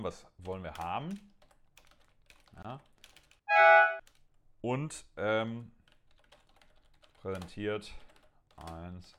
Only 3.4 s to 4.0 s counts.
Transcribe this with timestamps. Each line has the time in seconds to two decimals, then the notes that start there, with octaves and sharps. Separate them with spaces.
3.48 G#5
3.51 E5
3.55 F#5
3.58 G4